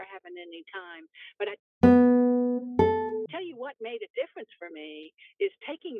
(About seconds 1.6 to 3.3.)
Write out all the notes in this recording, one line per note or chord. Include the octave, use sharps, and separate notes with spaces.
B3
A4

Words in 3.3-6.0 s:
tell you what made a difference for me is taking